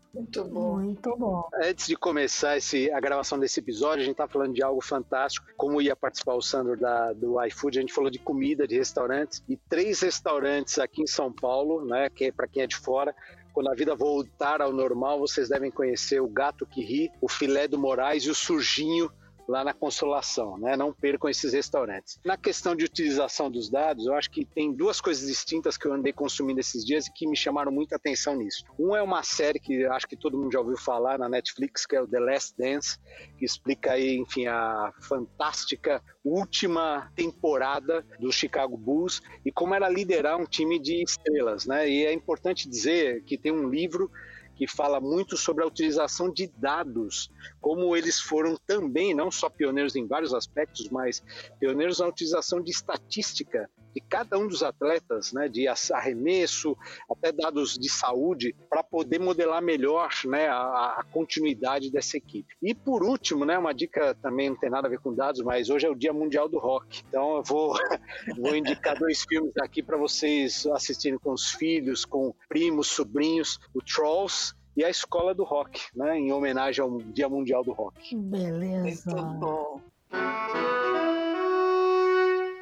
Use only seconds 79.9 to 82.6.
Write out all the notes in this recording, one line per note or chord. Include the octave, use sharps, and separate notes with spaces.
C3 F#3 A3
A3
E3 G3 B3
F#4
E4
F#4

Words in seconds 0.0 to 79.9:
Muito bom, muito bom. Antes de começar esse, a gravação desse episódio, a gente tá falando de algo fantástico. Como ia participar o Sandro da, do iFood, a gente falou de comida, de restaurantes. E três restaurantes aqui em São Paulo, né? Que é para quem é de fora, quando a vida voltar ao normal, vocês devem conhecer o Gato que Ri, o Filé do Moraes e o Surginho lá na Consolação, né? Não percam esses restaurantes. Na questão de utilização dos dados, eu acho que tem duas coisas distintas que eu andei consumindo esses dias e que me chamaram muita atenção nisso. Um é uma série que acho que todo mundo já ouviu falar na Netflix, que é o The Last Dance, que explica aí, enfim, a fantástica última temporada do Chicago Bulls e como era liderar um time de estrelas, né? E é importante dizer que tem um livro que fala muito sobre a utilização de dados, como eles foram também, não só pioneiros em vários aspectos, mas pioneiros na utilização de estatística de cada um dos atletas, né, de arremesso, até dados de saúde, para poder modelar melhor né, a, a, continuidade dessa equipe. E por último, né, uma dica também não tem nada a ver com dados, mas hoje é o Dia Mundial do Rock. Então eu vou, vou indicar dois filmes aqui para vocês assistirem com os filhos, com primos, sobrinhos, o Trolls e a Escola do Rock, né, em homenagem ao Dia Mundial do Rock. Beleza. Muito bom.